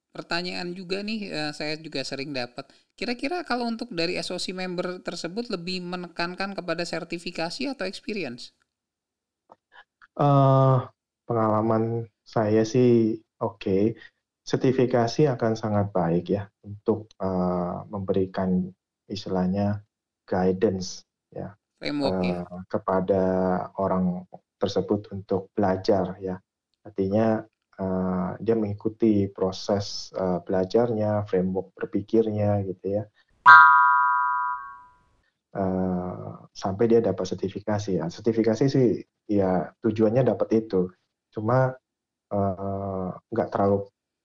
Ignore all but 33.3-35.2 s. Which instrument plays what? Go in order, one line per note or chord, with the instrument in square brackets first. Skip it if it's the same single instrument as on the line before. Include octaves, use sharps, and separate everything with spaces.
[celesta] B5 C#6 D#6 F6 G6